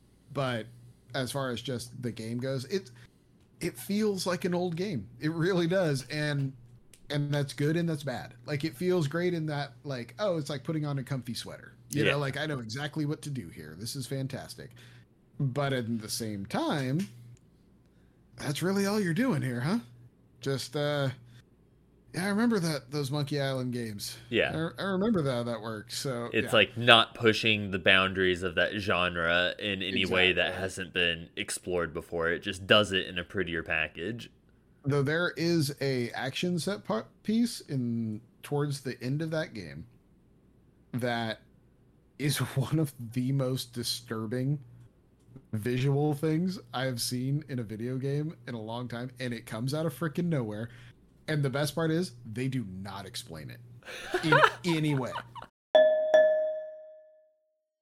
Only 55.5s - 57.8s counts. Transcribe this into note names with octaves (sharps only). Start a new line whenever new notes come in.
D#5
D#5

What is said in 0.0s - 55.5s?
but as far as just the game goes, it it feels like an old game. It really does, and and that's good and that's bad. Like it feels great in that like oh, it's like putting on a comfy sweater. You Yeah. know, like I know exactly what to do here. This is fantastic. But at the same time, that's really all you're doing here, huh? Just uh yeah, I remember that those Monkey Island games. Yeah. I, I remember that that works. So It's yeah. like not pushing the boundaries of that genre in any way that hasn't been explored before. It just does it in a prettier package. though there is a action set piece in towards the end of that game that is one of the most disturbing visual things I've seen in a video game in a long time, and it comes out of freaking nowhere. And the best part is they do not explain it in any way.